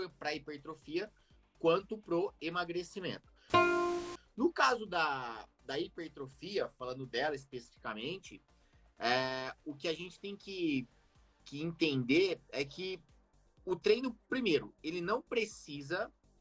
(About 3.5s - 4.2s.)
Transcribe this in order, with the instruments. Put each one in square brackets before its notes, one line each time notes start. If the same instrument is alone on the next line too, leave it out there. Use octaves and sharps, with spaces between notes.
[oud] F4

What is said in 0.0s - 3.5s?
para hipertrofia quanto para o emagrecimento.